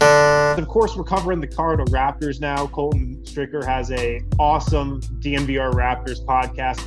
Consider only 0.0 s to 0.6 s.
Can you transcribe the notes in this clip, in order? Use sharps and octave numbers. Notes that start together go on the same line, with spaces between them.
D3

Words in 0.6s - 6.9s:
Of course, we're covering the Colorado Raptors now. Colton Stricker has a awesome DNVR Raptors podcast.